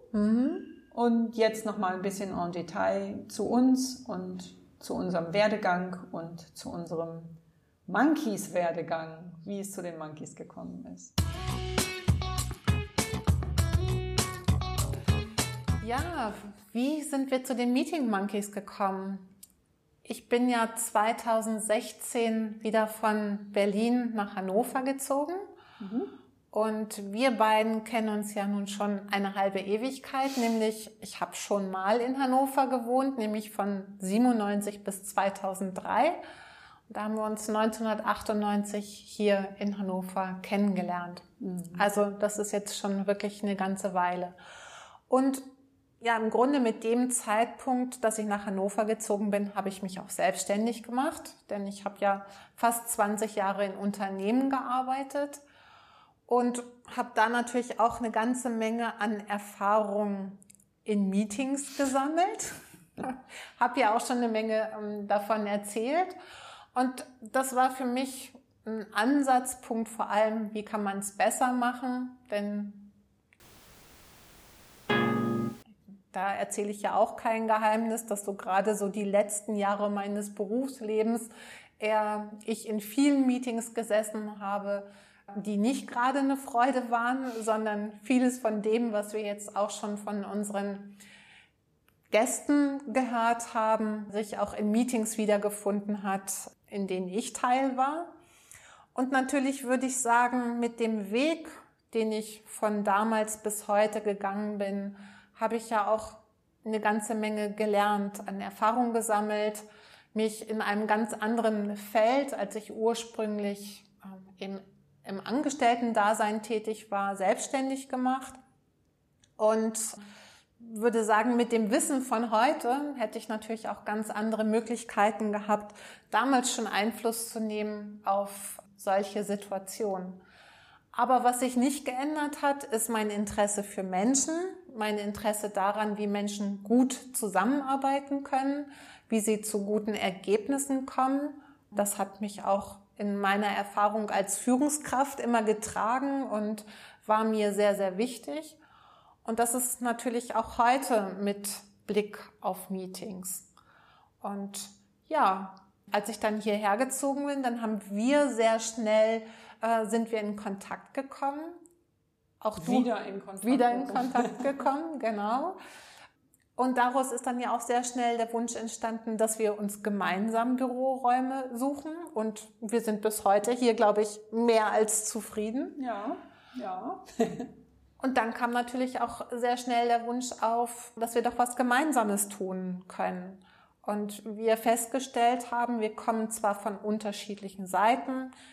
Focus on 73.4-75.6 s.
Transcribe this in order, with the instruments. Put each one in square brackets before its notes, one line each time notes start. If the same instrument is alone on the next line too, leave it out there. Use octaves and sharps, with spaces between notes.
[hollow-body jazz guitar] C#2 A#2 G#4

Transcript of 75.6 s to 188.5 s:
da erzähle ich ja auch kein Geheimnis, dass so gerade so die letzten Jahre meines Berufslebens eher ich in vielen Meetings gesessen habe, die nicht gerade eine Freude waren, sondern vieles von dem, was wir jetzt auch schon von unseren Gästen gehört haben, sich auch in Meetings wiedergefunden hat, in denen ich Teil war. Und natürlich würde ich sagen, mit dem Weg den ich von damals bis heute gegangen bin, habe ich ja auch eine ganze Menge gelernt, an Erfahrung gesammelt, mich in einem ganz anderen Feld, als ich ursprünglich im, ähm, im Angestellten-Dasein tätig war, selbstständig gemacht. Und würde sagen, mit dem Wissen von heute hätte ich natürlich auch ganz andere Möglichkeiten gehabt, damals schon Einfluss zu nehmen auf solche Situationen. Aber was sich nicht geändert hat, ist mein Interesse für Menschen, mein Interesse daran, wie Menschen gut zusammenarbeiten können, wie sie zu guten Ergebnissen kommen. Das hat mich auch in meiner Erfahrung als Führungskraft immer getragen und war mir sehr, sehr wichtig. Und das ist natürlich auch heute mit Blick auf Meetings. Und ja, als ich dann hierher gezogen bin, dann haben wir sehr schnell, äh, sind wir in Kontakt gekommen. Auch du wieder in Kontakt, wieder in Kontakt gekommen, genau. Und daraus ist dann ja auch sehr schnell der Wunsch entstanden, dass wir uns gemeinsam Büroräume suchen. Und wir sind bis heute hier, glaube ich, mehr als zufrieden. Ja, ja. Und dann kam natürlich auch sehr schnell der Wunsch auf, dass wir doch was Gemeinsames tun können. Und wir festgestellt haben, wir kommen zwar von unterschiedlichen Seiten,